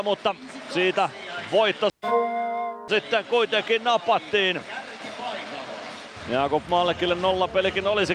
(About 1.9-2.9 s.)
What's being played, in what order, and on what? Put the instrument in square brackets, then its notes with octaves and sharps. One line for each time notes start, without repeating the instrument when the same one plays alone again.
[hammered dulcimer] G#3 A#3 [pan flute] F5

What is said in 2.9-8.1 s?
sitten kuitenkin napattiin. Jakub Mallekille nollapelikin olisi